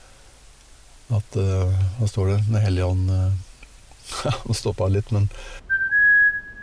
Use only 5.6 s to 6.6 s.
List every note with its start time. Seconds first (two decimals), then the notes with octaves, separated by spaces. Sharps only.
5.70 G6
5.80 G6
5.91 G#6